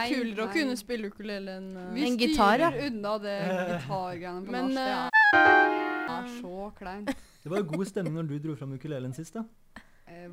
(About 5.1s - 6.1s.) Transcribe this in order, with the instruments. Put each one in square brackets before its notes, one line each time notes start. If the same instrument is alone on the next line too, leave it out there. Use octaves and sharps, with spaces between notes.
[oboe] A5
G#5
[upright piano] D#4 F4 [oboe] G5
[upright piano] F#4 G#4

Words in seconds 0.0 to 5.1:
Nei, kulere å kunne spille ukulele enn uh, Vi En gitar, ja. unna det gitargreiene på Men, norsk. Det eh,